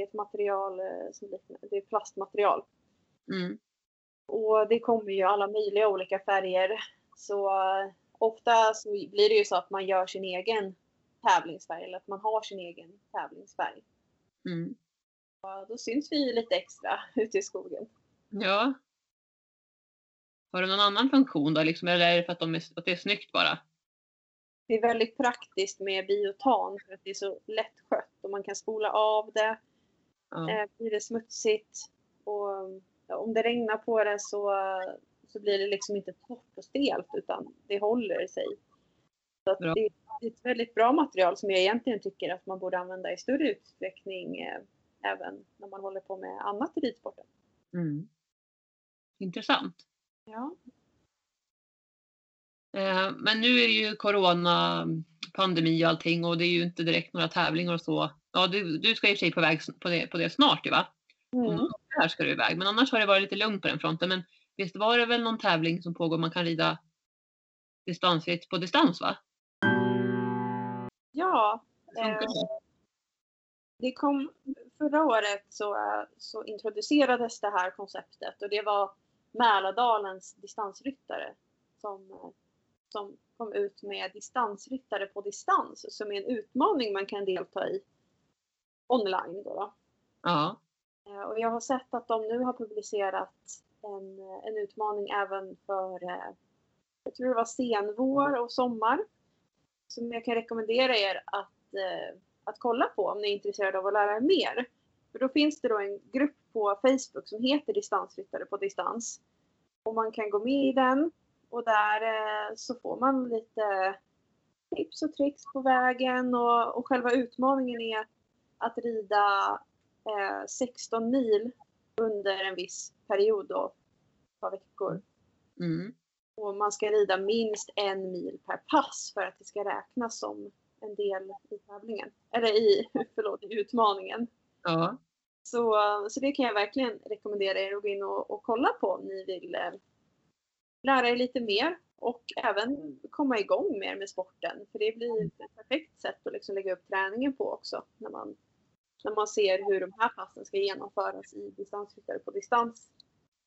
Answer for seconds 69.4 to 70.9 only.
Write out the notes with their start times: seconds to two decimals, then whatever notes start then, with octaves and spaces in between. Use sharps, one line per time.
69.62 B2 G3 G6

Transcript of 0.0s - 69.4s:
ett material eh, som liknar, det är plastmaterial. Mm. Och det kommer ju alla möjliga olika färger. Så eh, ofta så blir det ju så att man gör sin egen tävlingsfärg eller att man har sin egen tävlingsfärg. Mm. Och då syns vi lite extra ute i skogen. Ja. Har det någon annan funktion då? Liksom, eller är det för att, de är, att det är snyggt bara? Det är väldigt praktiskt med biotan för att det är så lättskött och man kan spola av det. Ja. Eh, blir det smutsigt och ja, om det regnar på det så, så blir det liksom inte torrt och stelt utan det håller sig. Så det, är ett väldigt bra material som jag egentligen tycker att man borde använda i större utsträckning eh, även när man håller på med annat i ridsporten. Mm. Intressant. Ja. Eh, men nu är det ju corona, pandemi och allting och det är ju inte direkt några tävlingar och så. Ja, du, du ska i och för sig på väg på det, på det snart ju va? Mm. dagar ska du iväg. Men annars har det varit lite lugnt på den fronten. Men visst var det väl någon tävling som pågår man kan rida distansritt på distans va?